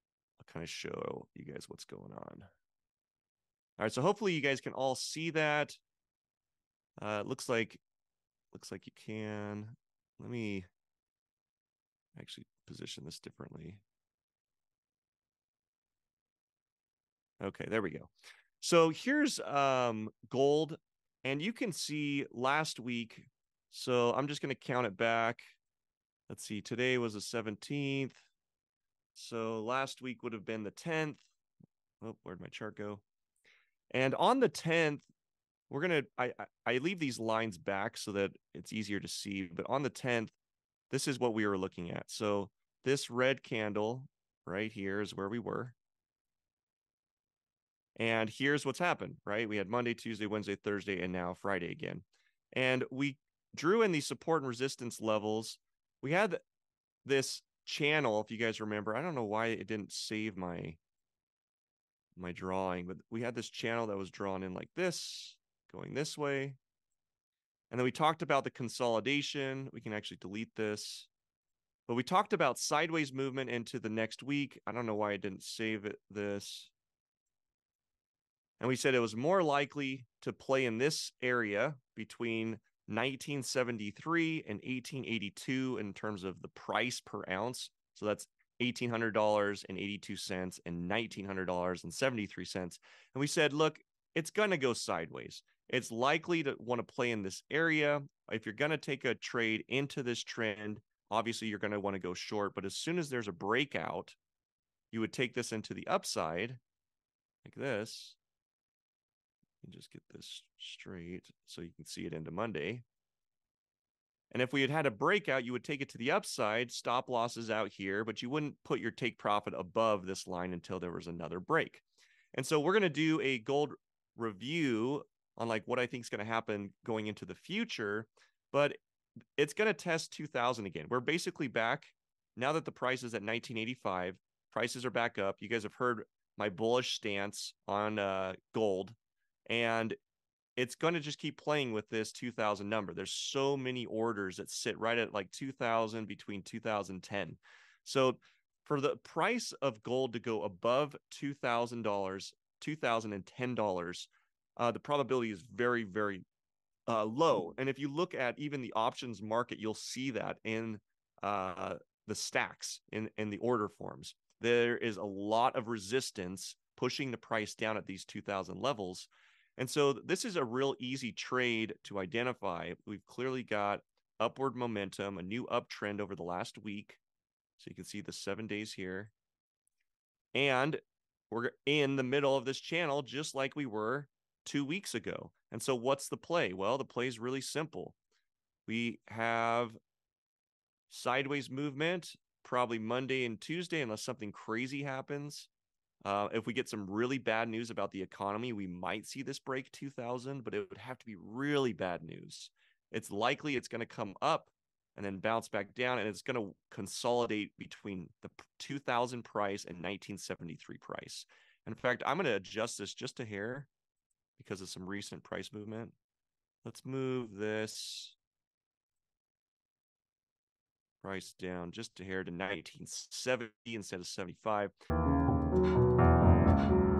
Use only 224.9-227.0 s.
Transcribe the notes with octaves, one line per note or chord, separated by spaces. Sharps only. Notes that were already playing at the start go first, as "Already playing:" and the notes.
Already playing: D#2 E3
C#3
D#2
F#3
B2
E2
F#1
C#2
F#3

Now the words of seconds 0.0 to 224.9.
I'll kind of show you guys what's going on. All right, so hopefully you guys can all see that. Uh, looks like looks like you can. Let me actually position this differently. Okay, there we go. So here's um, gold and you can see last week. So I'm just going to count it back. Let's see. Today was the 17th. So last week would have been the 10th. Oh, where'd my chart go? And on the 10th, we're gonna I I leave these lines back so that it's easier to see. But on the 10th, this is what we were looking at. So this red candle right here is where we were. And here's what's happened, right? We had Monday, Tuesday, Wednesday, Thursday, and now Friday again. And we drew in these support and resistance levels. We had this channel, if you guys remember. I don't know why it didn't save my my drawing, but we had this channel that was drawn in like this, going this way. And then we talked about the consolidation. We can actually delete this. But we talked about sideways movement into the next week. I don't know why I didn't save it this. And we said it was more likely to play in this area between 1973 and 1882 in terms of the price per ounce. So that's $1,800.82 and $1,900.73. And we said, look, it's going to go sideways. It's likely to want to play in this area. If you're going to take a trade into this trend, obviously you're going to want to go short. But as soon as there's a breakout, you would take this into the upside like this just get this straight so you can see it into Monday. And if we had had a breakout, you would take it to the upside, stop losses out here, but you wouldn't put your take profit above this line until there was another break. And so we're going to do a gold review on like what I think is going to happen going into the future, but it's going to test 2000 again. We're basically back now that the price is at 1985. Prices are back up. You guys have heard my bullish stance on uh, gold and it's going to just keep playing with this 2000 number. There's so many orders that sit right at like 2000 between 2010. So for the price of gold to go above $2,000, $2,010, uh, the probability is very, very uh, low. And if you look at even the options market, you'll see that in uh, the stacks in, in the order forms. There is a lot of resistance pushing the price down at these 2000 levels. And so this is a real easy trade to identify. We've clearly got upward momentum, a new uptrend over the last week. So you can see the seven days here. And we're in the middle of this channel, just like we were two weeks ago. And so what's the play? Well, the play is really simple. We have sideways movement, probably Monday and Tuesday, unless something crazy happens. Uh, if we get some really bad news about the economy, we might see this break 2000, but it would have to be really bad news. It's likely it's going to come up and then bounce back down, and it's going to consolidate between the 2000 price and 1973 price. in fact, I'm going to adjust this just a hair because of some recent price movement. Let's move this price down just a hair to 1970 instead of 75.